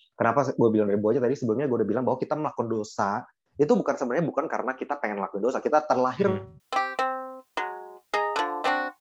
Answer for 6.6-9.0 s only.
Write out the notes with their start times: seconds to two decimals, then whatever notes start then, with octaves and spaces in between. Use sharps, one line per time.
6.72 C4 G4
6.99 C4
7.57 F#3 G#3
8.13 G#4 D#5 A#5
8.36 D3 F3
8.64 A3 C4 D4 F#4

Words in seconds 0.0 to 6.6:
Kenapa gue bilang dari buahnya tadi sebelumnya gue udah bilang bahwa kita melakukan dosa itu bukan sebenarnya bukan karena kita pengen melakukan dosa kita terlahir hmm.